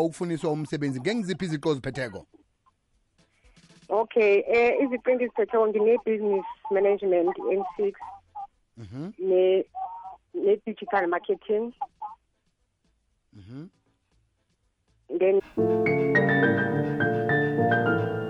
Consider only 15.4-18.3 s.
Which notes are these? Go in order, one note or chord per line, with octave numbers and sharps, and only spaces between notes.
A2 F3 A3
C#3 F3 A3 C#7
C#3 G3 A#3 A#6
A6
A2 G3 A#3 G6
G6
D3 A3
A#2 F3 A3 G6
D3 A3 A6
A#2 F3 A#3
G6
A2 E3 A3 F6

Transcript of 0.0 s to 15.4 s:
ukufuniswa umsebenzi ngengiziphi iziqo ziphetheko Okay, eh iziqinti eziphethe ngine business management N6 mhm. Ne ne digital marketing. mhm. Then